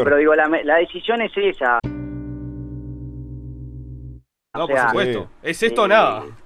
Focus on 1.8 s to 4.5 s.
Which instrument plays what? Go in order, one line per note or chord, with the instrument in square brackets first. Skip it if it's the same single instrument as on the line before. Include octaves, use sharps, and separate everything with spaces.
[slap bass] B1 C3 D4